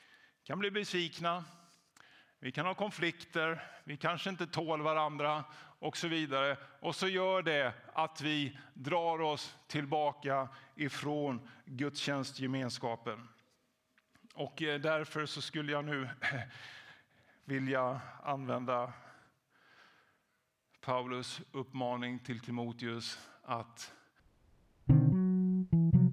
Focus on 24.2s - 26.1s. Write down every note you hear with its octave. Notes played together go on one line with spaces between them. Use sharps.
B2 D3 D#3 C4
F#3
E3
C3 F3 F#3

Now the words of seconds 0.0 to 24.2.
Vi kan bli besvikna, vi kan ha konflikter, vi kanske inte tål varandra och så vidare. Och så gör det att vi drar oss tillbaka ifrån gudstjänstgemenskapen. Och eh, därför så skulle jag nu vilja använda Paulus uppmaning till Timoteus att